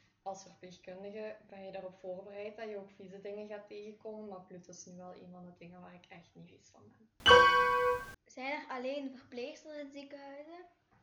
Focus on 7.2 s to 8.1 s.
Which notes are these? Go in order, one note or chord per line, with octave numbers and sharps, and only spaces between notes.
B4 C#6 G6 F#7